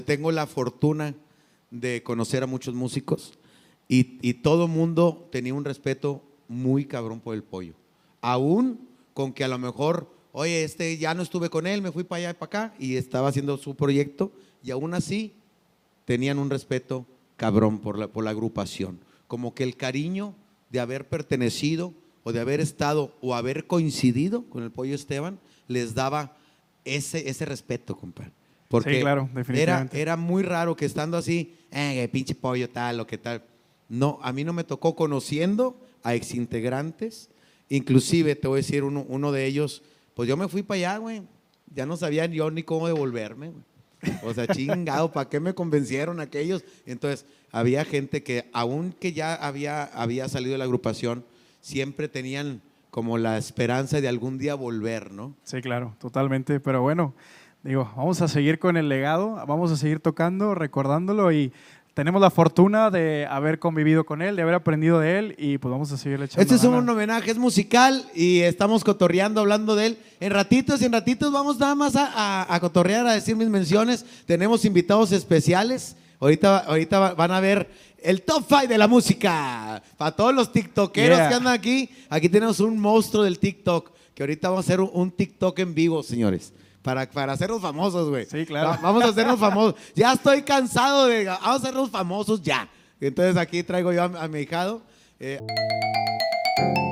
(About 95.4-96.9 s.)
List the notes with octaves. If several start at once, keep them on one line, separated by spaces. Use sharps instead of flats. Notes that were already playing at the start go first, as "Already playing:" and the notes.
Already playing: A2 A3
F5
E5
F5
F#5
F5 G5
F5
E5
F5
F#5
F#2 C#3 F3 G#3 F5 G5
A5